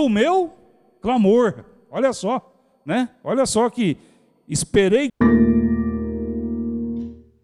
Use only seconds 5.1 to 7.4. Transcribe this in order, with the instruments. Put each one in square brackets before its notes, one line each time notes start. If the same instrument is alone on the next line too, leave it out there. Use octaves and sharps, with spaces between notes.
[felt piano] D#2 A#2 A3 D6 A6 A#6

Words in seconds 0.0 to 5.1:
o meu clamor. Olha só, né? Olha só que esperei